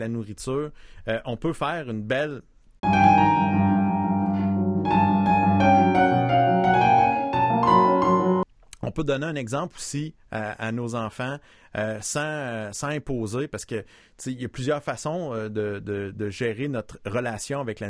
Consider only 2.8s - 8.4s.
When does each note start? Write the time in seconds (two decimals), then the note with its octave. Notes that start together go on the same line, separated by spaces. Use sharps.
2.83 G2 G#5
2.93 G5
3.01 D#3 G#5
3.18 D#3 A#5
3.35 G2
3.53 G2
3.70 G2
3.87 G2
4.04 G2
4.22 G2
4.39 G2
4.56 F#3
4.74 D#3
4.85 G#5
4.91 G2 A5
5.08 G2
5.25 G2 G#5
5.42 G2
5.60 C#4 G5
5.77 F#3
5.94 C#4 F#5
6.11 B2
6.29 C#4 F5
6.47 F#3
6.64 B2 F#5
6.74 G#5
6.81 A#3 G5
6.98 C#4 G#5
7.16 C#4
7.33 B2 A5
7.50 A#3
7.63 C6
7.67 F#3 B5
7.85 C#4
8.02 F#3 C6
8.19 F#3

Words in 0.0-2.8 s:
la nourriture, euh, on peut faire une belle